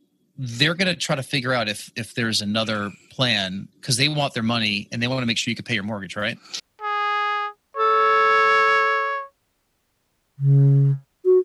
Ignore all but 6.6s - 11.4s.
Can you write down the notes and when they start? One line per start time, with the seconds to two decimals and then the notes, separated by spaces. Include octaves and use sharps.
6.82 G#4
7.77 A4 C#5
10.39 C#3
11.25 F#4